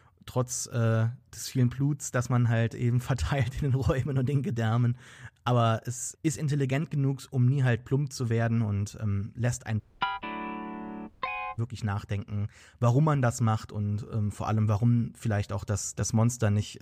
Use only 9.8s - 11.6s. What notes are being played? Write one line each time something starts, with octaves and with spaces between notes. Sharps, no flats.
G#4 G5 B5 F6
F#3 A3 D4 E4
C5 F#5 G#5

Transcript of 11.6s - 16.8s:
wirklich nachdenken, warum man das macht und ähm, vor allem, warum vielleicht auch das, das Monster nicht